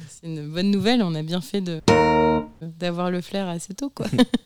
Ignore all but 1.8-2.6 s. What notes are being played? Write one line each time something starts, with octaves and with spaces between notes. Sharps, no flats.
D#2 A#4